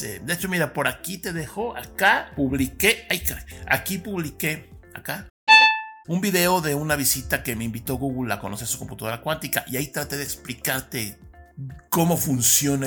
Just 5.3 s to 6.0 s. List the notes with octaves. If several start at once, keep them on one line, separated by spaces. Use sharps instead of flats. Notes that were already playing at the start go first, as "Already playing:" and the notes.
A5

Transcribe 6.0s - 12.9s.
Un video de una visita que me invitó Google a conocer su computadora cuántica y ahí traté de explicarte cómo funciona.